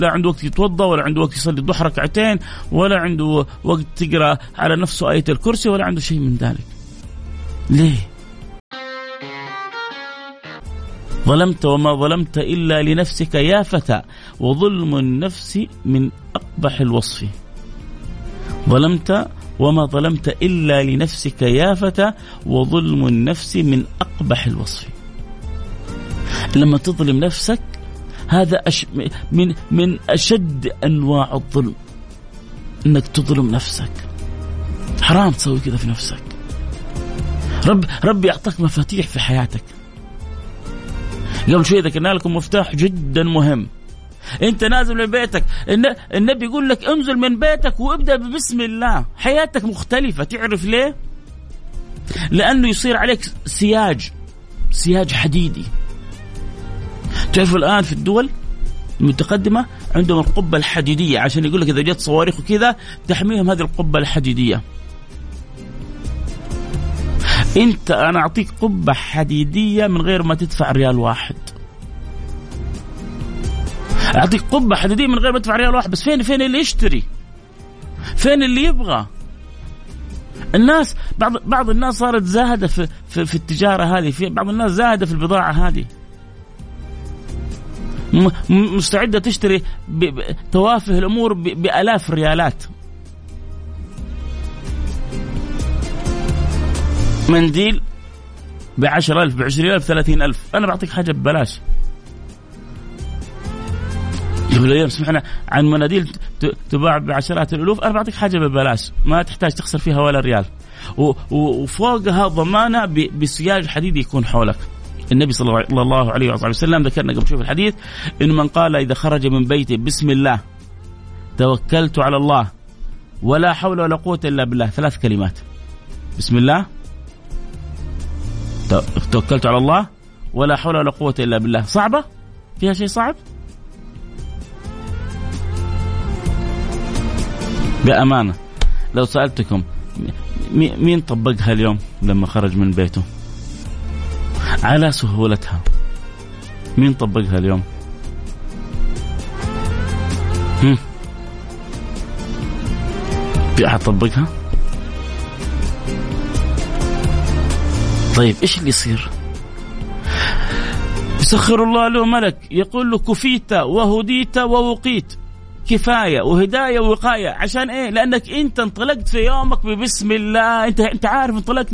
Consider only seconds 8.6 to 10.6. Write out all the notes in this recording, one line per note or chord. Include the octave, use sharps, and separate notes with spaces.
C4
C#3
G4
A#4
C#4
D#2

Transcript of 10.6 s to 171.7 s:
ظلمت وما ظلمت إلا لنفسك يا فتى وظلم النفس من أقبح الوصف. ظلمت وما ظلمت إلا لنفسك يا فتى وظلم النفس من أقبح الوصف. لما تظلم نفسك هذا أش من من أشد أنواع الظلم أنك تظلم نفسك. حرام تسوي كذا في نفسك. رب ربي أعطاك مفاتيح في حياتك. قبل شوي ذكرنا لكم مفتاح جدا مهم. انت نازل من بيتك. النبي يقول لك انزل من بيتك وابدأ بسم الله. حياتك مختلفة. تعرف ليه؟ لأنه يصير عليك سياج. سياج حديدي. تعرفوا الآن في الدول المتقدمة عندهم القبة الحديدية. عشان يقول لك إذا جت صواريخ وكذا تحميهم هذه القبة الحديدية. انت أنا أعطيك قبة حديدية من غير ما تدفع ريال واحد. أعطيك قبة حديدية من غير ما تدفع ريال واحد بس فين فين اللي يشتري؟ فين اللي يبغى؟ الناس بعض بعض الناس صارت زاهدة في في, في التجارة هذه، في بعض الناس زاهدة في البضاعة هذه. مستعدة تشتري توافه الأمور بألاف الريالات. منديل ب 10000 ب 20000 30000 أنا بعطيك حاجة ببلاش يقول الأيام سمعنا عن مناديل تباع بعشرات الألوف أنا بعطيك حاجة ببلاش ما تحتاج تخسر فيها ولا ريال. وفوقها ضمانة بسياج حديد يكون حولك. النبي صلى الله عليه وسلم ذكرنا قبل شوي في الحديث انه من قال إذا خرج من بيته بسم الله توكلت على الله ولا حول ولا قوة إلا بالله. ثلاث كلمات. بسم الله. توكلت على الله ولا حول ولا قوة إلا بالله. صعبة؟ فيها شيء صعب؟ بأمانة لو سألتكم مين طبقها اليوم لما خرج من بيته؟ على سهولتها. مين طبقها اليوم؟ في أحد طبقها طيب إيش اللي يصير؟ يسخر الله له ملك يقول له كفيت وهديت ووقيت. كفاية وهداية ووقاية عشان إيه؟ لأنك أنت انطلقت في يومك ببسم الله، انت أنت عارف انطلقت